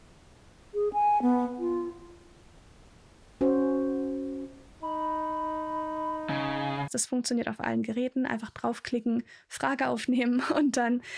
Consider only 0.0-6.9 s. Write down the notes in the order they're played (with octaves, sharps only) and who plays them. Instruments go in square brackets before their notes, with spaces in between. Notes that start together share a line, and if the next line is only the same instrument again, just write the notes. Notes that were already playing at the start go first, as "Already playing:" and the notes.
[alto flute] G#4
G#5
B3
F4
[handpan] C#4 F#4 C5
[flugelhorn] D#4 [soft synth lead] B5
[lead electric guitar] C#3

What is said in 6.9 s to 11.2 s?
Das funktioniert auf allen Geräten. Einfach draufklicken, Frage aufnehmen und dann